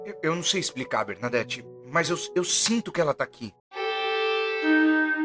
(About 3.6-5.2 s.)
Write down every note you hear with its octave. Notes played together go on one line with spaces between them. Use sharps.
G4 A4
D#4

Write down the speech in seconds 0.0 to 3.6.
Eu, eu não sei explicar, Bernadette, mas eu, eu sinto que ela tá aqui.